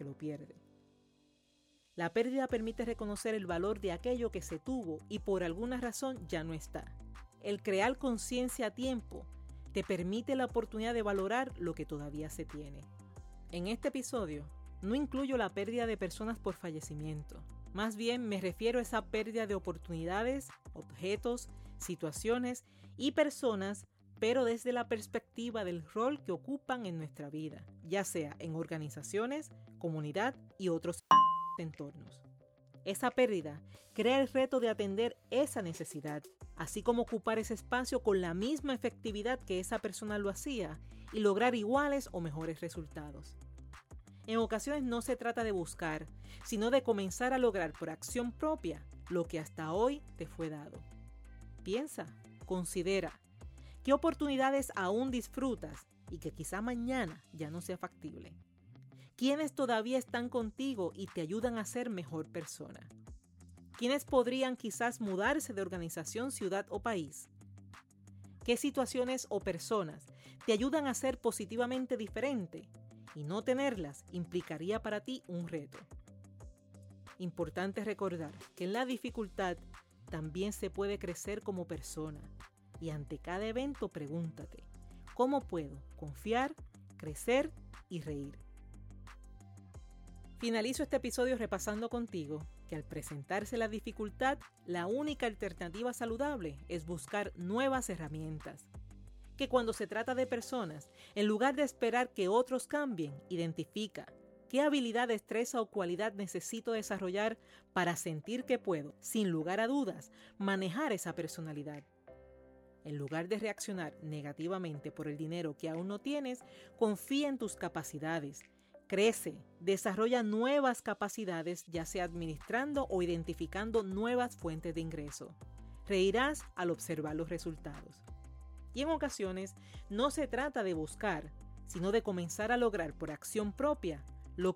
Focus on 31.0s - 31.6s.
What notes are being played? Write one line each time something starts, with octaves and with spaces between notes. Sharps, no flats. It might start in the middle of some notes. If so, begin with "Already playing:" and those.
C6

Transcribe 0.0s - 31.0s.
que lo pierde. La pérdida permite reconocer el valor de aquello que se tuvo y por alguna razón ya no está. El crear conciencia a tiempo te permite la oportunidad de valorar lo que todavía se tiene. En este episodio no incluyo la pérdida de personas por fallecimiento. Más bien me refiero a esa pérdida de oportunidades, objetos, situaciones y personas pero desde la perspectiva del rol que ocupan en nuestra vida, ya sea en organizaciones, comunidad y otros